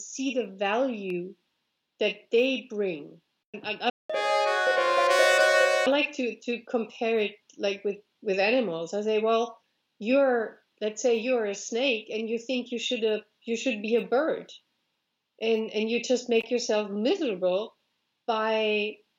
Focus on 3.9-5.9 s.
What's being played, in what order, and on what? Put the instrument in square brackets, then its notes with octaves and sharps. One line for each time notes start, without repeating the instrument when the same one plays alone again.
[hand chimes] D#5
[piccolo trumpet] G#4 [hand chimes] C#5
[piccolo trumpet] F#4
[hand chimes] C5
[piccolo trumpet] F4 [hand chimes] C#5
[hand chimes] C#5 F5
[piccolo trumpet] F#4
[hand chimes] C5 D#5
[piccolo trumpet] F#4 [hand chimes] C#5
[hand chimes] C5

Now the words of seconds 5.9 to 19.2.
like to to compare it like with with animals. I say, well, you're let's say you're a snake and you think you should have, you should be a bird, and and you just make yourself miserable by